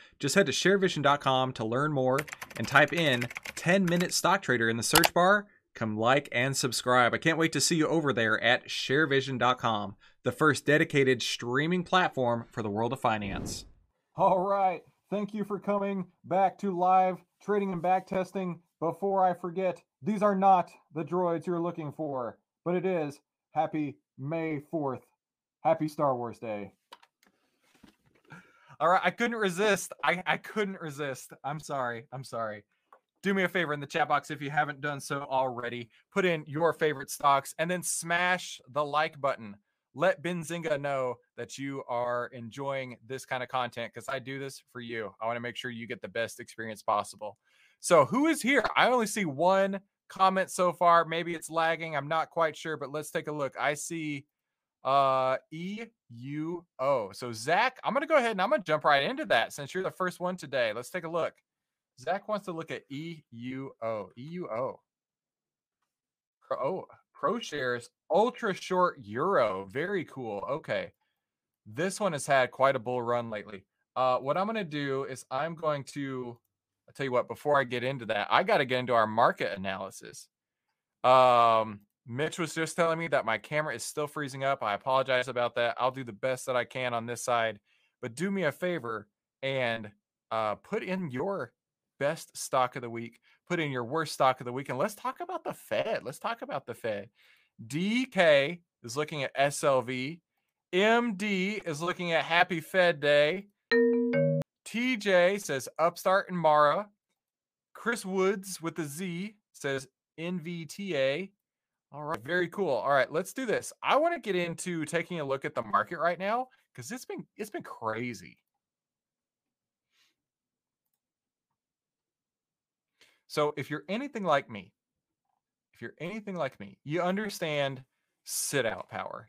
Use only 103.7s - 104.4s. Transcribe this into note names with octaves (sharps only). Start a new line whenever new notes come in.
B3 A#4
B3
D#3 C#5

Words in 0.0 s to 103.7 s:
Just head to sharevision.com to learn more and type in 10 minute stock trader in the search bar. Come like and subscribe. I can't wait to see you over there at sharevision.com, the first dedicated streaming platform for the world of finance. All right. Thank you for coming back to live trading and back testing. Before I forget, these are not the droids you're looking for, but it is happy May 4th. Happy Star Wars Day. All right, I couldn't resist. I, I couldn't resist. I'm sorry. I'm sorry. Do me a favor in the chat box if you haven't done so already. Put in your favorite stocks and then smash the like button let Benzinga know that you are enjoying this kind of content because I do this for you. I want to make sure you get the best experience possible. So, who is here? I only see one comment so far. Maybe it's lagging. I'm not quite sure, but let's take a look. I see uh E U O. So, Zach, I'm going to go ahead and I'm going to jump right into that since you're the first one today. Let's take a look. Zach wants to look at E U O. E U O. Oh, ProShares ultra short euro. Very cool. Okay. This one has had quite a bull run lately. Uh, what I'm going to do is I'm going to, I'll tell you what, before I get into that, I got to get into our market analysis. Um, Mitch was just telling me that my camera is still freezing up. I apologize about that. I'll do the best that I can on this side, but do me a favor and uh, put in your best stock of the week, put in your worst stock of the week, and let's talk about the Fed. Let's talk about the Fed. DK is looking at SLV. MD is looking at Happy Fed Day.